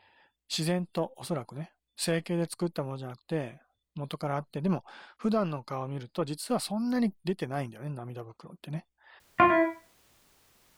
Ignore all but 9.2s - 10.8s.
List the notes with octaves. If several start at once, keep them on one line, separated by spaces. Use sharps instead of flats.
F4
E4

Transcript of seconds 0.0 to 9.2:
自然とおそらくね、整形で作ったものじゃなくて、元からあって、でも、普段の顔を見ると、実はそんなに出てないんだよね、涙袋ってね。